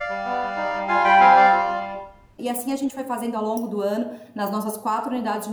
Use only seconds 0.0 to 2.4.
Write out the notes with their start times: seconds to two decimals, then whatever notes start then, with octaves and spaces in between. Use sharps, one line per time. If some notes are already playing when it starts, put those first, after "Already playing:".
Already playing: D5 F5
0.09 G3
0.25 B3
0.41 G3
0.57 D#4
0.73 G3
0.88 F4 F5 G#5
1.04 G3 G5 B5
1.20 C4 F5 G#5
1.36 G3 D5 F5
1.52 F4
1.68 G3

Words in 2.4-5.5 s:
E assim a gente foi fazendo ao longo do ano, nas nossas quatro unidades de